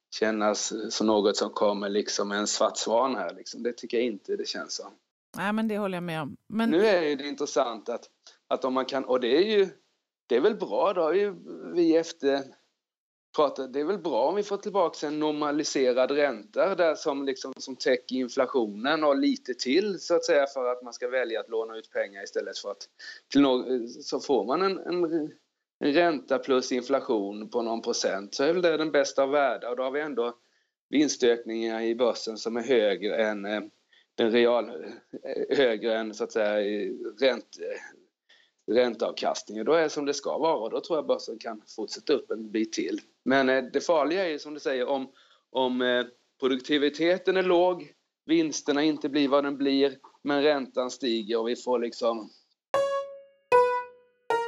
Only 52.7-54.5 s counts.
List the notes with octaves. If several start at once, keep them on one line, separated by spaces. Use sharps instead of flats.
C#5
B4
A#4